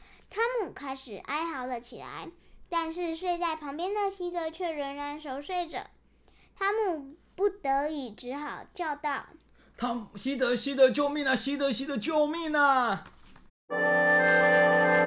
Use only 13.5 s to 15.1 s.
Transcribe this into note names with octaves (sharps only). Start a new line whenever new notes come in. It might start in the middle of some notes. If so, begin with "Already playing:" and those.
G2 D3 F3 C4 D5
C5
D5
D5
C5